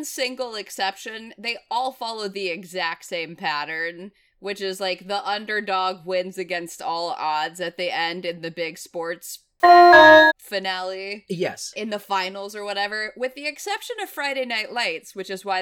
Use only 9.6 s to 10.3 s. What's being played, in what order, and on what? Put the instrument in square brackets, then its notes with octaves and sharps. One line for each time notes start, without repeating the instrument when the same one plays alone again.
[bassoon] F4 [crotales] A#6
[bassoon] D#4 [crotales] G#6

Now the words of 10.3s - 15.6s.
finale Yes. in the finals or whatever with the exception of Friday Night Lights which is why